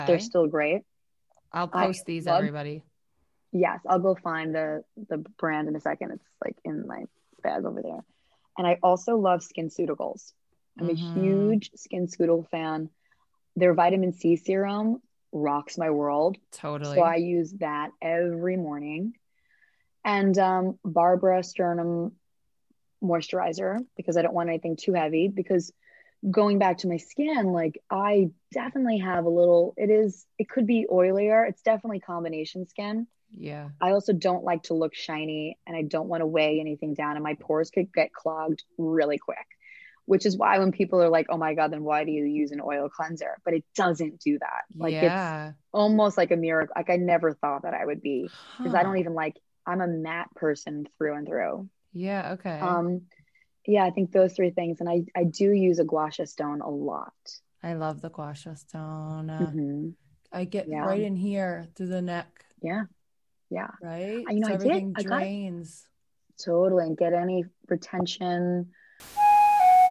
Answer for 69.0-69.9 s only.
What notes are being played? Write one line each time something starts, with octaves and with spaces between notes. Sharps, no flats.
G#5
F#5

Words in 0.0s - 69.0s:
they're still great. I'll I post these, love- everybody. Yes, I'll go find the the brand in a second. It's like in my bag over there. And I also love SkinCeuticals. I'm Mhm. a huge SkinCeutical fan. Their vitamin C serum rocks my world. Totally. So I use that every morning. And um, Barbara Sturm moisturizer because I don't want anything too heavy. Because going back to my skin, like I definitely have a little, it is, it could be oilier. It's definitely combination skin. Yeah. I also don't like to look shiny and I don't want to weigh anything down, and my pores could get clogged really quick. Which is why when people are like, oh my God, then why do you use an oil cleanser? But it doesn't do that. Like it's almost like a miracle. Like I never thought that I would be because I don't even like, I'm a matte person through and through. Yeah. Okay. Um, yeah, I think those three things. And I, I do use a gua sha stone a lot. I love the gua sha stone. Uh, Mhm. I get Yeah. right in here through the neck, Yeah. Yeah. right? I- you know, so I did- everything I got- drains. totally and get any retention